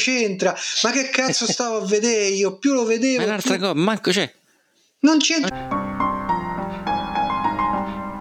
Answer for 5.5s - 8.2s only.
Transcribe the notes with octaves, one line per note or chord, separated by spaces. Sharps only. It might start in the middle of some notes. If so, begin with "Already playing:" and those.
Already playing: C3 C4
G2 C#6
G2 C6
F3 A#5
G3
G#1 G#5
G#1 G#5
C6
G#2 A#5
C6
G3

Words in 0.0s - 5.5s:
c'entra? Ma che cazzo stavo a vedere io? Più lo vedevo. Ma un'altra più- cosa, manco cioè, Non c'entra,